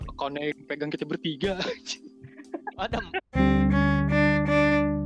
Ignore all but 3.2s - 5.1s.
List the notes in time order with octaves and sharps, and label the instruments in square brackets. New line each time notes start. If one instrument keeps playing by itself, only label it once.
[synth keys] D2 D3 G3 [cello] C4
[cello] C#4
D4
D4